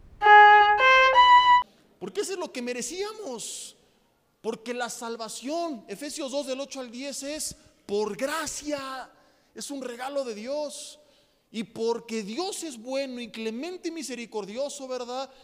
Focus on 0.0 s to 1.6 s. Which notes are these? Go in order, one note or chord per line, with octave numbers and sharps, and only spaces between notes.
G#4
C5
B5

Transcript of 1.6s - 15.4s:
Porque eso es lo que merecíamos. Porque la salvación, Efesios 2 del 8 al 10 es por gracia, es un regalo de Dios. Y porque Dios es bueno y clemente y misericordioso, ¿verdad?